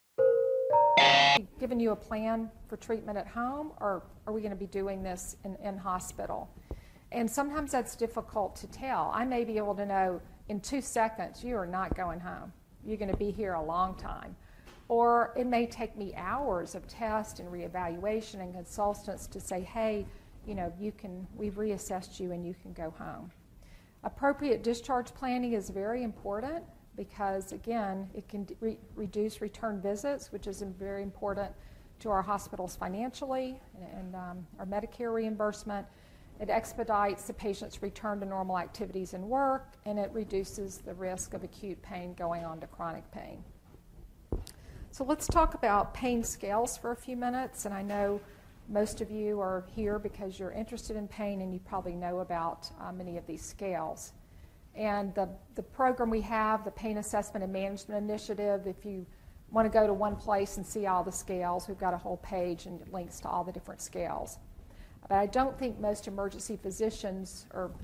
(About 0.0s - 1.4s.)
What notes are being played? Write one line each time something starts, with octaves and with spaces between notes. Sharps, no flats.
A#4 C5
D5 A#5
C#5 F5